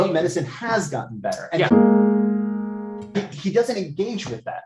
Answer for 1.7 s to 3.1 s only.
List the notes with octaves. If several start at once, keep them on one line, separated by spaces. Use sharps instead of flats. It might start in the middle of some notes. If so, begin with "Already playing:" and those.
G#3 A#3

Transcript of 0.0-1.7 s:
but medicine has gotten better, and Yeah.